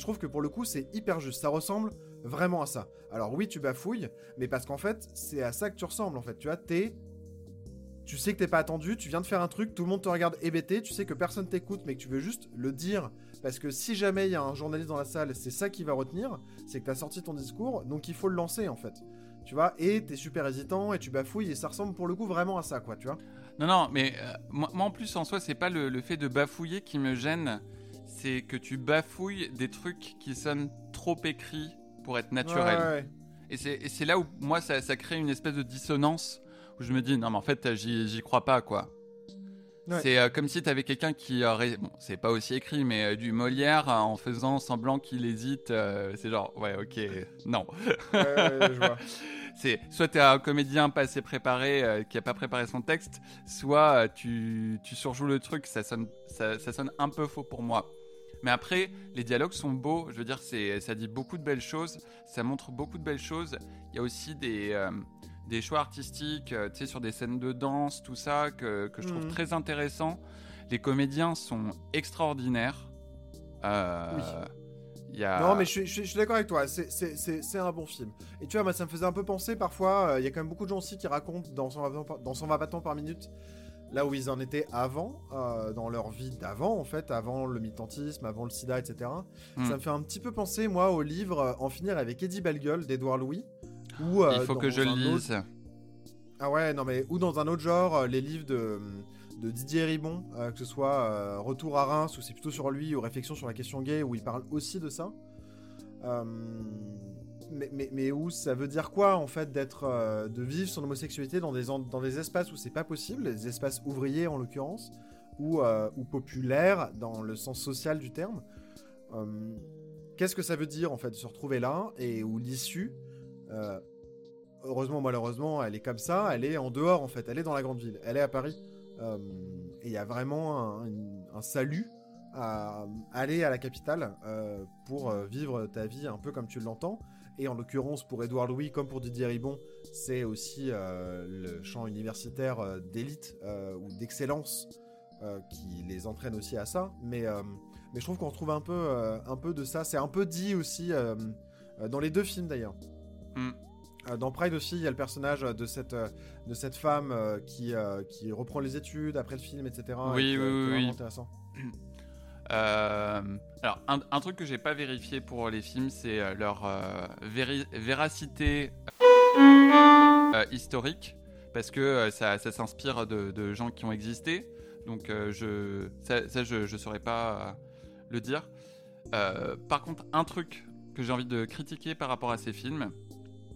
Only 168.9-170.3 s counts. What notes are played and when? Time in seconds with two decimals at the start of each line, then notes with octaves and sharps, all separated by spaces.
169.01 B4
169.36 C#4
169.71 D4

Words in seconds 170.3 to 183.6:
historique, parce que ça, s'inspire de, gens qui ont existé. Donc, je, ça, je, je saurais pas le dire. par contre, un truc que j'ai envie de critiquer par rapport à ces films,